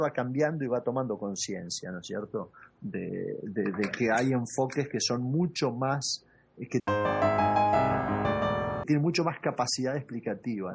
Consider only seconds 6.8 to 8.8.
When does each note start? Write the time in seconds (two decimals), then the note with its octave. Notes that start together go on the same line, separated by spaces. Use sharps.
6.87 G#2 C5
7.05 G#1 D5
7.22 G#2 E5
7.38 G#2 G#5
7.56 G#3 G#5
7.73 C2 E5
7.91 G#1
8.08 G#2
8.24 D2 D5
8.42 E1 D5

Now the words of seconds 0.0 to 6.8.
va cambiando y va tomando conciencia, ¿no es cierto?, de, de que hay enfoques que son mucho más que